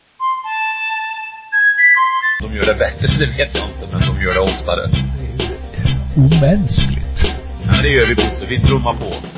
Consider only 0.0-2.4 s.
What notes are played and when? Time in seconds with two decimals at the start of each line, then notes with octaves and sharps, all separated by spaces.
0.20 C6
0.44 A5
1.52 G#6
1.78 B6
1.96 C6
2.22 A6